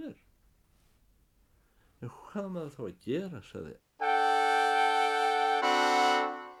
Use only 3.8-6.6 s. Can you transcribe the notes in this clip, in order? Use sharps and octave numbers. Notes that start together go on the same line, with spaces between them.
D4 A4 F#5 G5
C4 D4 F#4 A4 F#5 B5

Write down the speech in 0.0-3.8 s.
verð. En hvað maður þá að gera, saði